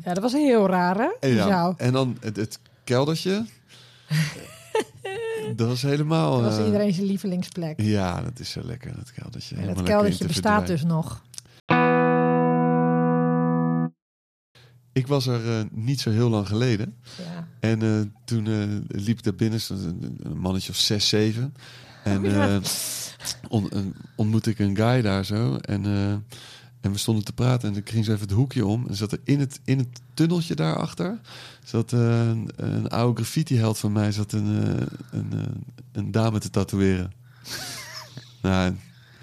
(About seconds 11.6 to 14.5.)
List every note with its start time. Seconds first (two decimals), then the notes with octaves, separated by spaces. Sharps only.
11.71 E3 B3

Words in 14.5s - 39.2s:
Ik was er eh, niet zo heel lang geleden. Ja. En eh, toen eh, liep ik daar binnen, een, mannetje of zes, zeven. En Oh, ja. eh, on- ontmoette ik een guy daar zo. En, eh, en we stonden te praten en ik ging zo even het hoekje om. En zat er in het, in het tunneltje daarachter... zat eh, een, een oude graffiti-held van mij... zat een, eh, een, eh, een dame te tatoeëren. Nou, ik